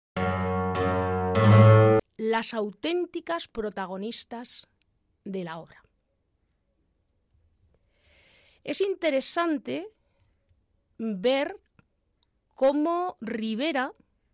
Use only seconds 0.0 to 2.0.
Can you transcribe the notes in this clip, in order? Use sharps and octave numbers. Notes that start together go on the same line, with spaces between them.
F#2
F#2
A2
G#2
A2